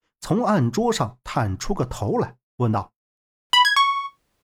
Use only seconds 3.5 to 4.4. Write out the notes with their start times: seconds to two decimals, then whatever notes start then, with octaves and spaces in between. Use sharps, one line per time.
3.53 B5
3.65 G#6
3.76 C#6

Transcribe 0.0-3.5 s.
从案桌上探出个头来，问道。